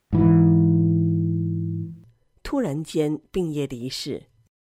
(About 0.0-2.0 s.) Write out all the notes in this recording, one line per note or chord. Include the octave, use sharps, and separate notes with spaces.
G#2 E3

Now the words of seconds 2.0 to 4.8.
突然间病业离世，